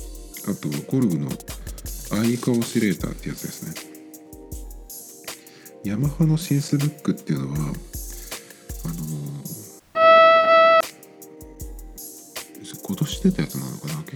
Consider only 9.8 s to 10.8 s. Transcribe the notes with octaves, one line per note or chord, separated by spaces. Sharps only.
E5
E5